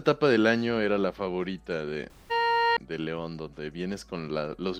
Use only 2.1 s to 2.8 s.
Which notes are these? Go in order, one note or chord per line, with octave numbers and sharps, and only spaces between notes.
A#4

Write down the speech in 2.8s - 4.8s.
de León, donde vienes con la- los